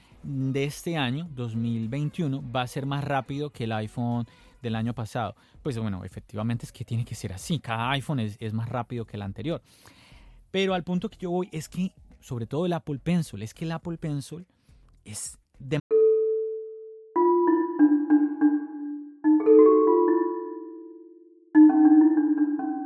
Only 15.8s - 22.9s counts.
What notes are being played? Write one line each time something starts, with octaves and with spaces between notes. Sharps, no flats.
A4
F4
E4
D4
D4
D4
D#4
G#4
A4
F#4
G4
F4
E4
D#4
C#4
D4
E4
D4
D4
C#4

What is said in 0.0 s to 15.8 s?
de este año, 2021, va a ser más rápido que el iPhone del año pasado. Pues bueno, efectivamente es que tiene que ser así. Cada iPhone es, es más rápido que el anterior. Pero al punto que yo voy es que, sobre todo el Apple Pencil, es que el Apple Pencil es